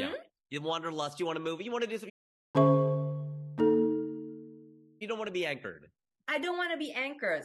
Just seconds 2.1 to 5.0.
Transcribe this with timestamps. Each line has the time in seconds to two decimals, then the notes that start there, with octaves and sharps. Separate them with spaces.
2.55 D3 C#4 G#4 C5 E5 C#6
3.58 A#3 D#4 A4